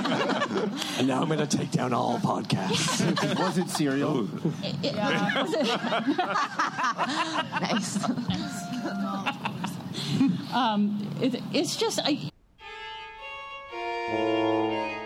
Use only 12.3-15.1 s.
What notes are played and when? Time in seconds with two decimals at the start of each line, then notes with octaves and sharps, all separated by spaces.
12.60 G#4 A4
13.19 C#5
13.70 F4 A#4
14.09 A2
14.69 D#4 G#4